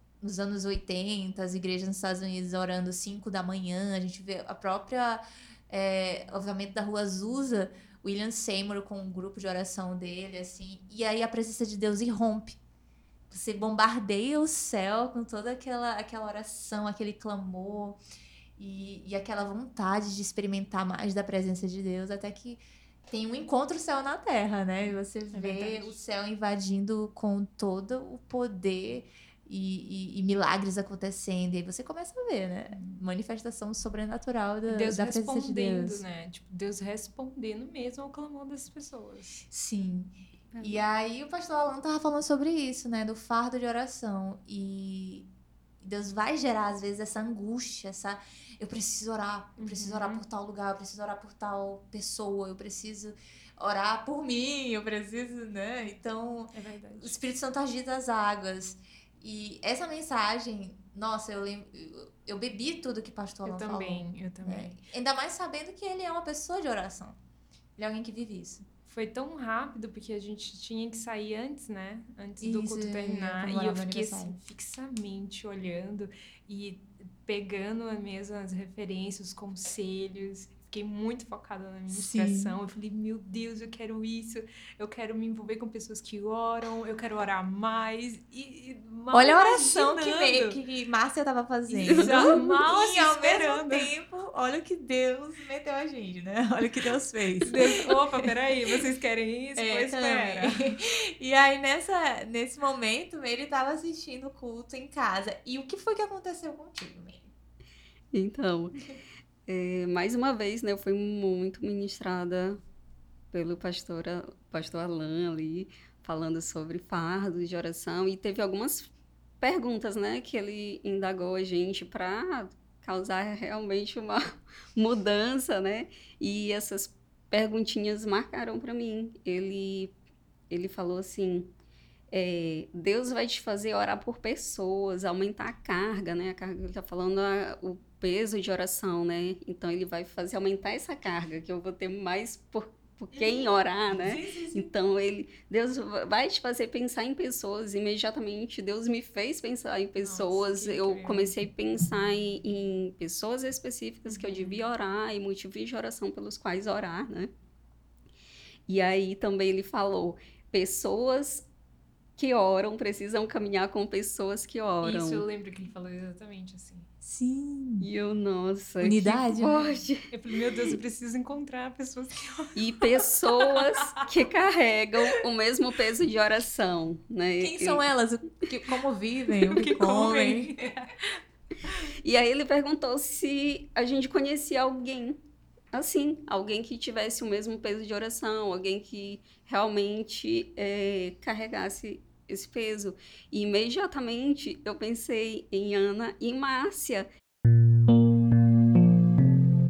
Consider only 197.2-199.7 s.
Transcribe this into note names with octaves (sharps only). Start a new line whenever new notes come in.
A#2
A#3
A#2
F3
C3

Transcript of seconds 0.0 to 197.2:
nos anos 80 as igrejas nos Estados Unidos orando 5 da manhã. A gente vê a própria é, avivamento da Rua Azusa, William Seymour com um grupo de oração dele, assim. E aí a presença de Deus irrompe. Você bombardeia o céu com toda aquela, aquela oração, aquele clamor. E, e aquela vontade de experimentar mais da presença de Deus, até que tem um encontro céu na terra, né? E você é vê o céu invadindo com todo o poder e, e, e, milagres acontecendo. E aí você começa a ver, né? Manifestação sobrenatural da, Deus da presença de Deus. né? Tipo, Deus respondendo mesmo ao clamor das pessoas. Sim. É. E aí o pastor Alan tava falando sobre isso, né? Do fardo de oração. E Deus vai gerar, às vezes, essa angústia, essa. Eu preciso orar, eu preciso uhum. orar por tal lugar, eu preciso orar por tal pessoa, eu preciso orar por mim, eu preciso, né? Então, é o Espírito Santo agita as águas. E essa mensagem, nossa, eu lembro, eu bebi tudo que o pastor Alan falou. Eu também, eu também. Né? Ainda mais sabendo que ele é uma pessoa de oração. Ele é alguém que vive isso foi tão rápido porque a gente tinha que sair antes, né? Antes Isso, do culto terminar. E eu fiquei assim, fixamente olhando e pegando mesmo as referências, os conselhos fiquei muito focada na ministração. Eu falei, meu Deus, eu quero isso, eu quero me envolver com pessoas que oram, eu quero orar mais. E, e Olha a oração que, me, que Márcia tava fazendo. mal e ao mesmo tempo, olha o que Deus meteu a gente, né? Olha o que Deus fez. Deus, opa, peraí, vocês querem isso? É, espera. E aí, nessa, nesse momento, ele tava assistindo o culto em casa. E o que foi que aconteceu contigo, Mary? Então, é, mais uma vez, né, eu fui muito ministrada pelo pastor, pastor Alain ali, falando sobre fardos de oração, e teve algumas perguntas, né, que ele indagou a gente para causar realmente uma mudança, né? E essas perguntinhas marcaram para mim. Ele ele falou assim: é, Deus vai te fazer orar por pessoas, aumentar a carga, né? A carga que ele está falando, a, o peso de oração, né? Então ele vai fazer aumentar essa carga, que eu vou ter mais por, por quem orar, né? Então ele, Deus vai te fazer pensar em pessoas. Imediatamente Deus me fez pensar em pessoas. Nossa, eu comecei a pensar em, em pessoas específicas que eu devia uhum. orar e motivos de oração pelos quais orar, né? E aí também ele falou pessoas que oram precisam caminhar com pessoas que oram. Isso, eu lembro que ele falou exatamente assim. Sim. E eu, nossa. Unidade. Que forte. Eu falei, meu Deus, eu preciso encontrar pessoas que oram. E pessoas que carregam o mesmo peso de oração, né? Quem são elas? Que, como vivem? O que, que comem? e aí ele perguntou se a gente conhecia alguém assim, alguém que tivesse o mesmo peso de oração, alguém que realmente é, carregasse esse peso. E imediatamente eu pensei em Ana e Márcia.